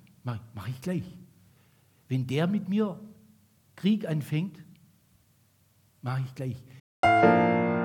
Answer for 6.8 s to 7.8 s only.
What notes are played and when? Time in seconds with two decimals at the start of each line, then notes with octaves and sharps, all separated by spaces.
7.03 A2 F5
7.22 F3 A#3 D4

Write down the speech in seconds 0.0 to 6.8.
mache mach ich gleich. Wenn der mit mir Krieg anfängt, mache ich gleich.